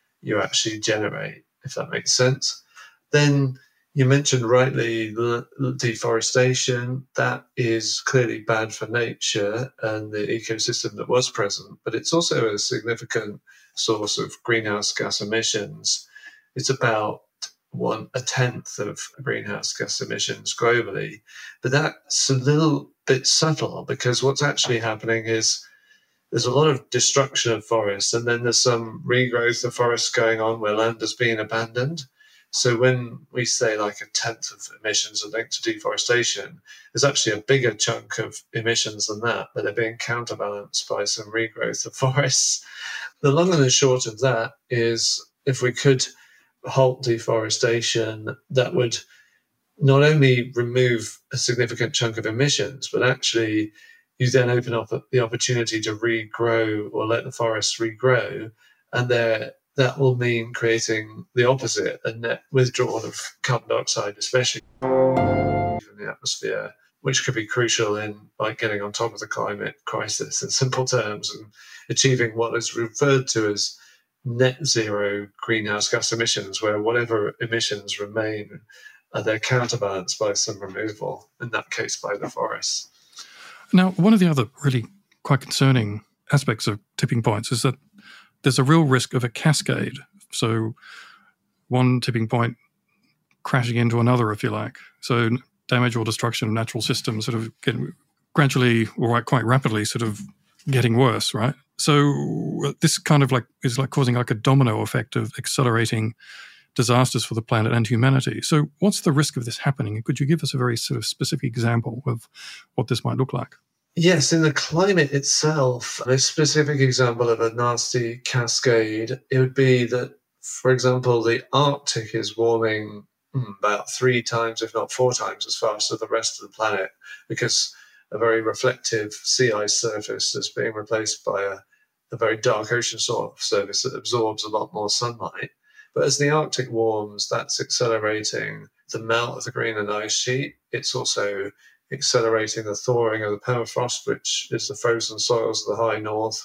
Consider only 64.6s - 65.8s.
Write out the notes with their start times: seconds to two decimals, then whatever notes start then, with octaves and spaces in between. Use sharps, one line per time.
64.82 C3 F3
65.17 G1 D2 A2 F5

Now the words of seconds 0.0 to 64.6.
you actually generate, if that makes sense. Then you mentioned rightly deforestation. That is clearly bad for nature and the ecosystem that was present, but it's also a significant source of greenhouse gas emissions. It's about one a tenth of greenhouse gas emissions globally, but that's a little bit subtle because what's actually happening is there's a lot of destruction of forests, and then there's some regrowth of forests going on where land has been abandoned. So when we say like a tenth of emissions are linked to deforestation, there's actually a bigger chunk of emissions than that that are being counterbalanced by some regrowth of forests. The long and the short of that is if we could halt deforestation, that would not only remove a significant chunk of emissions, but actually you then open up the opportunity to regrow or let the forests regrow. And there that will mean creating the opposite, a net withdrawal of carbon dioxide, especially